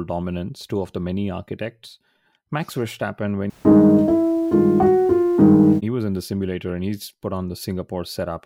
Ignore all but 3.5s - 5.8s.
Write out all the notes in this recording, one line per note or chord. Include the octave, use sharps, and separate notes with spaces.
G2 D#3 G#3 D#4
E4
G2 D#3 G#3 F4
F#4
F4
G2 D#3 G#3